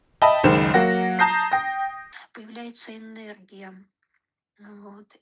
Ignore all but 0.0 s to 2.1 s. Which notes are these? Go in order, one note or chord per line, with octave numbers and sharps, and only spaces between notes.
D#5 E5 G5 A5 B5
F#1 C#2 D#3 C5 E7
F#3 A#3 F#5 A#6
A5 A#5 D#6 G6 A#6 C7
G5 A#6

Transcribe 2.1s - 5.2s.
появляется энергия. Вот.